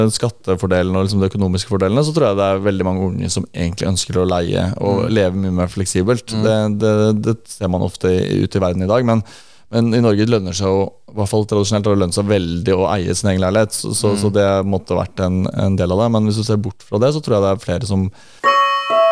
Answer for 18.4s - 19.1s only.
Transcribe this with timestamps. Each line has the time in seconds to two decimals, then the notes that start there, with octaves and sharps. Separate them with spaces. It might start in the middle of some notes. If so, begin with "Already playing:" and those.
18.44 C#5 C#6 E6 A#6
18.90 E5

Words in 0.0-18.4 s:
skattefordelene og liksom de økonomiske fordelene, så tror jeg det er veldig mange unge som egentlig ønsker å leie og leve mye mer fleksibelt. Det, det, det ser man ofte ute i verden i dag. Men, men i Norge lønner seg jo, i hvert fall tradisjonelt, har det lønt seg veldig å eie sin egen leilighet. Så, så, så det måtte vært en, en del av det. Men hvis du ser bort fra det, så tror jeg det er flere som